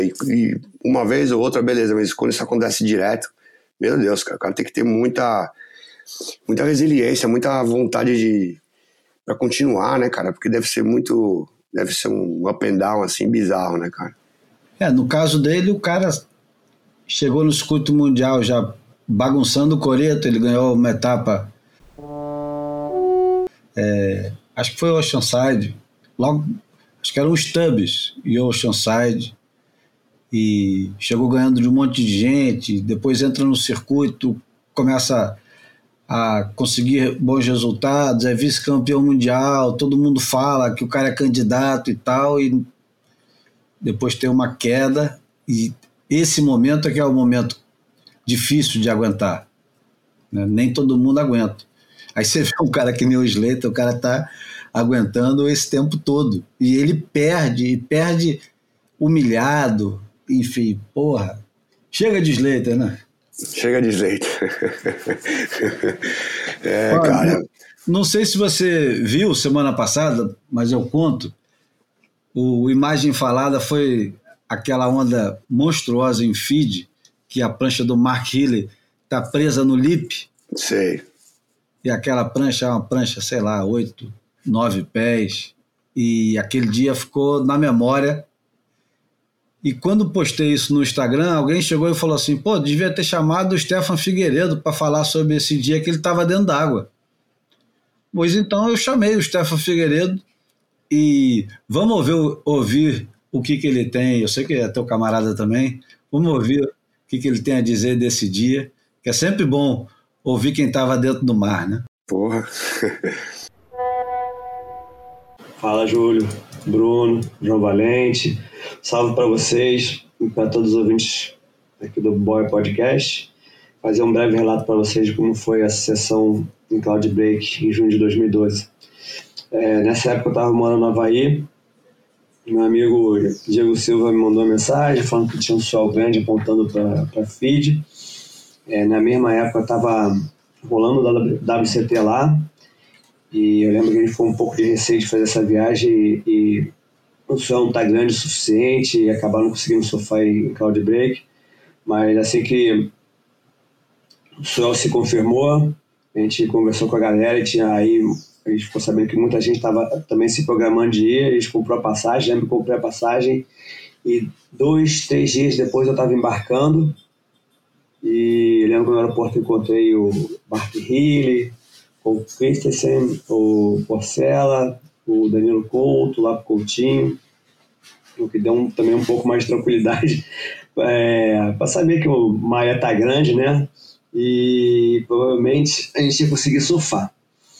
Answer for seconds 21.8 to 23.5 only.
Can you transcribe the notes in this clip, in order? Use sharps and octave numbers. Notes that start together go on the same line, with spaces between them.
D3
F#4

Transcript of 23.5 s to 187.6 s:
é, acho que foi o Oceanside, logo acho que eram os Tubbs e Oceanside. e chegou ganhando de um monte de gente, depois entra no circuito, começa a conseguir bons resultados, é vice-campeão mundial, todo mundo fala que o cara é candidato e tal, e depois tem uma queda, e esse momento é que é o momento difícil de aguentar. Né? Nem todo mundo aguenta. Aí você vê um cara que nem o Slater, o cara tá aguentando esse tempo todo. E ele perde, e perde humilhado, enfim, porra. Chega de Slater, né? Chega de Slater. é, Olha, cara. Não, não sei se você viu semana passada, mas eu conto. O Imagem Falada foi aquela onda monstruosa em feed, que a prancha do Mark Healy tá presa no lip. Sei. E aquela prancha é uma prancha, sei lá, oito, nove pés. E aquele dia ficou na memória. E quando postei isso no Instagram, alguém chegou e falou assim: pô, devia ter chamado o Stefan Figueiredo para falar sobre esse dia que ele estava dentro d'água. Pois então eu chamei o Stefan Figueiredo e vamos ouvir, ouvir o que, que ele tem. Eu sei que é teu camarada também. Vamos ouvir o que, que ele tem a dizer desse dia, que é sempre bom ouvir quem estava dentro do mar, né? Porra. Fala, Júlio, Bruno, João Valente. Salve para vocês e para todos os ouvintes aqui do Boy Podcast. Fazer um breve relato para vocês de como foi a sessão em Cloud Break em junho de 2012. É, nessa época eu estava morando no Havaí. Meu amigo Diego Silva me mandou uma mensagem falando que tinha um sol grande apontando para feed. É, na mesma época estava rolando o WCT lá e eu lembro que ele foi um pouco de receio de fazer essa viagem e, e o sol não está grande o suficiente e acabar não conseguindo surfar em Cloud Break. Mas assim que o sol se confirmou, a gente conversou com a galera e tinha aí a gente ficou sabendo que muita gente estava também se programando de ir, a gente comprou a passagem, lembro que comprei a passagem e dois, três dias depois eu estava embarcando e lembro que no aeroporto encontrei o Bart Healy, o Christensen, o Porcela, o Danilo Couto, lá pro Coutinho, o que deu um, também um pouco mais de tranquilidade é, para saber que o Maia tá grande, né? E provavelmente a gente ia conseguir surfar.